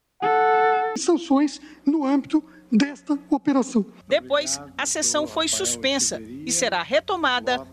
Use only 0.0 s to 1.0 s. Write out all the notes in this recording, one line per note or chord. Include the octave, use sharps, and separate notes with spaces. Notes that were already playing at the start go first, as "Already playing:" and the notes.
A4 F#5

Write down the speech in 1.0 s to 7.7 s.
sanções no âmbito desta operação. Depois, a sessão foi suspensa e será retomada